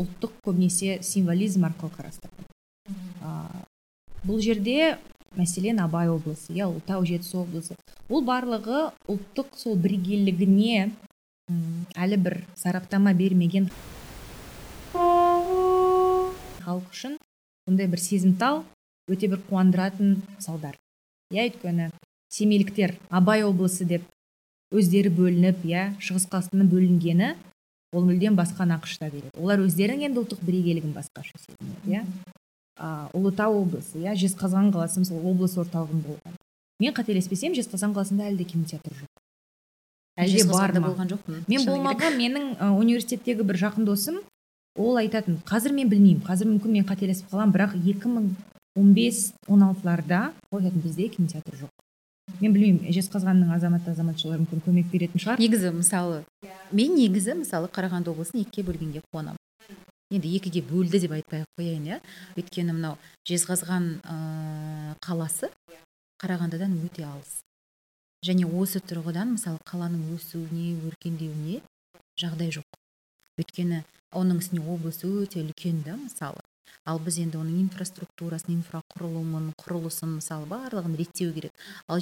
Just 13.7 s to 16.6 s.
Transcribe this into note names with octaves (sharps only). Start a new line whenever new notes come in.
F4
F#4